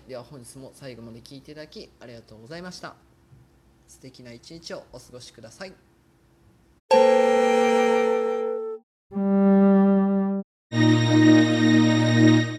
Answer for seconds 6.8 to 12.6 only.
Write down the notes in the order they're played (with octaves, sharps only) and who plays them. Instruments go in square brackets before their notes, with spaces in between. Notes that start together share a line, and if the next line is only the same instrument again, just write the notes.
[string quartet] A#3 G5 [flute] A4 [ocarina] B4 [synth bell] C5 A5
[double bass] G3
[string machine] A#2 D#4 A#6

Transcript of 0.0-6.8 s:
では本日も最後まで聴いていただきありがとうございました。素敵な一日をお過ごしください。